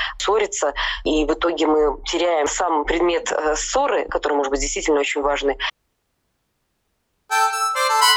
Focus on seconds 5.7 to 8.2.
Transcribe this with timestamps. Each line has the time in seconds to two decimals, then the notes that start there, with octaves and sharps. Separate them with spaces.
7.31 A4 G5
7.52 E6
7.76 C5 D5
7.89 A4
8.01 F#5 B5 C6